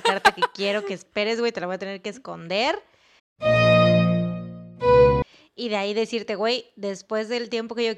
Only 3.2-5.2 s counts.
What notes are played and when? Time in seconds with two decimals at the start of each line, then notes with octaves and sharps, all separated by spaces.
3.42 A#1 A#2 F3 D#5
4.80 C#2 B2 B4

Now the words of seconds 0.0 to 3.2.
carta que quiero que esperes, güey, te la voy a tener que esconder.